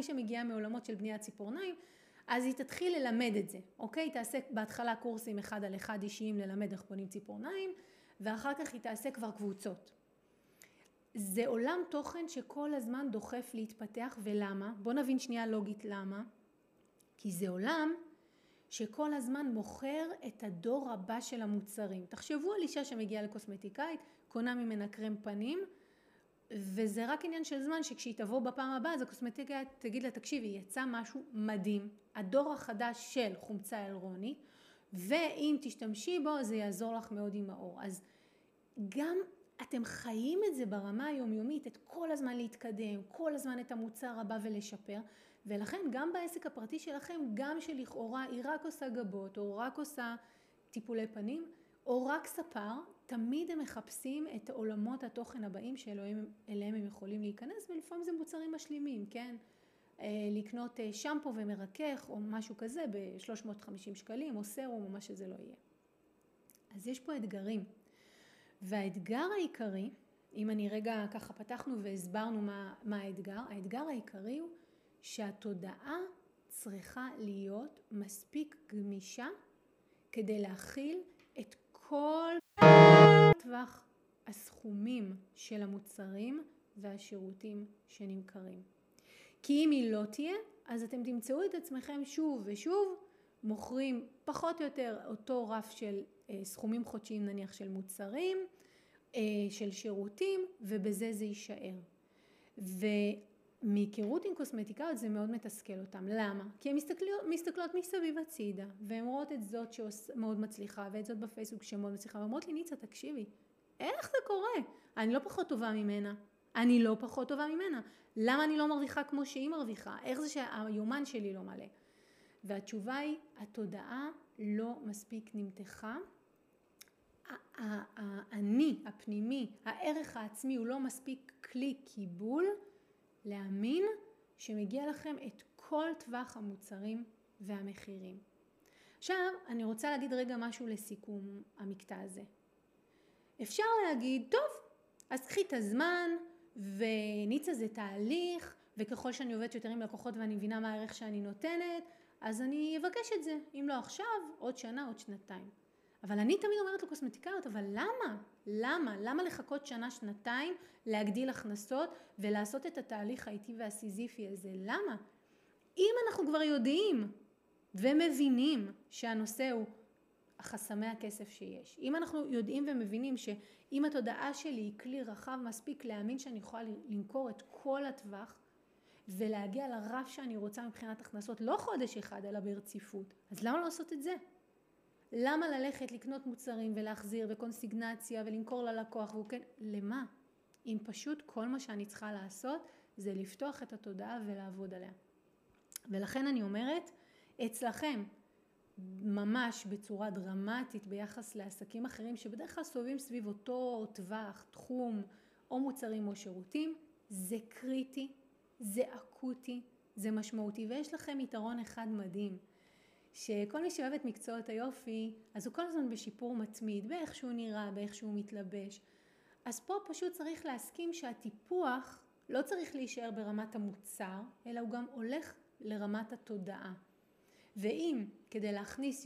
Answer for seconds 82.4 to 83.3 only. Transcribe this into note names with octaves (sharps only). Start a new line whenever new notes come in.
D#3 E3 F#3 D#4 G#4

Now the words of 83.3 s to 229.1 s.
טווח הסכומים של המוצרים והשירותים שנמכרים. כי אם היא לא תהיה, אז אתם תמצאו את עצמכם שוב ושוב מוכרים פחות או יותר אותו רף של אה, סכומים חודשיים נניח של מוצרים, אה, של שירותים, ובזה זה יישאר. ומהיכרות עם קוסמטיקאיות זה מאוד מתסכל אותם. למה? כי הן מסתכלות, מסתכלות מסביב הצידה, והן רואות את זאת שמאוד מצליחה, ואת זאת בפייסבוק שמאוד מצליחה, ואומרות לי, ניצה, תקשיבי, איך זה קורה? אני לא פחות טובה ממנה. אני לא פחות טובה ממנה. למה אני לא מרוויחה כמו שהיא מרוויחה? איך זה שהיומן שלי לא מלא? והתשובה היא, התודעה לא מספיק נמתחה. האני הפנימי, הערך העצמי הוא לא מספיק כלי קיבול להאמין שמגיע לכם את כל טווח המוצרים והמחירים. עכשיו אני רוצה להגיד רגע משהו לסיכום המקטע הזה. אפשר להגיד, טוב, אז קחי את הזמן, וניצה זה תהליך, וככל שאני עובדת יותר עם לקוחות ואני מבינה מה הערך שאני נותנת, אז אני אבקש את זה, אם לא עכשיו, עוד שנה, עוד שנתיים. אבל אני תמיד אומרת לקוסמטיקאיות, אבל למה? למה? למה לחכות שנה, שנתיים, להגדיל הכנסות ולעשות את התהליך האיטי והסיזיפי הזה? למה? אם אנחנו כבר יודעים ומבינים שהנושא הוא חסמי הכסף שיש. אם אנחנו יודעים ומבינים שאם התודעה שלי היא כלי רחב מספיק להאמין שאני יכולה למכור את כל הטווח ולהגיע לרף שאני רוצה מבחינת הכנסות לא חודש אחד אלא ברציפות, אז למה לא לעשות את זה? למה ללכת לקנות מוצרים ולהחזיר וקונסיגנציה ולמכור ללקוח והוא כן, למה? אם פשוט כל מה שאני צריכה לעשות זה לפתוח את התודעה ולעבוד עליה. ולכן אני אומרת, אצלכם ממש בצורה דרמטית ביחס לעסקים אחרים שבדרך כלל סובבים סביב אותו טווח, תחום או מוצרים או שירותים, זה קריטי, זה אקוטי, זה משמעותי ויש לכם יתרון אחד מדהים שכל מי שאוהב את מקצועות היופי אז הוא כל הזמן בשיפור מתמיד באיך שהוא נראה, באיך שהוא מתלבש אז פה פשוט צריך להסכים שהטיפוח לא צריך להישאר ברמת המוצר אלא הוא גם הולך לרמת התודעה ואם כדי להכניס